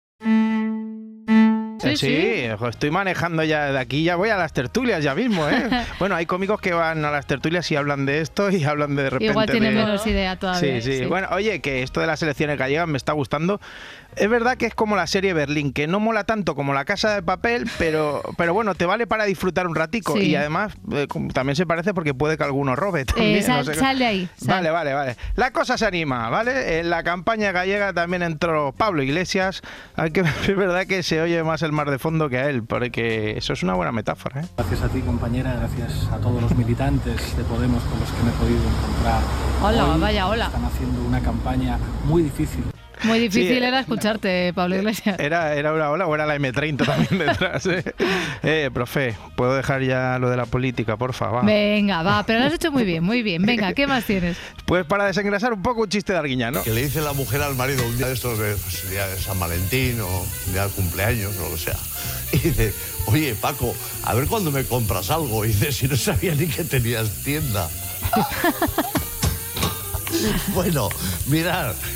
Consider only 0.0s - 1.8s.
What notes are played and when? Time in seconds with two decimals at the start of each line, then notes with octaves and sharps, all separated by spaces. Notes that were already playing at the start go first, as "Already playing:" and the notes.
0.22 A3
1.28 A3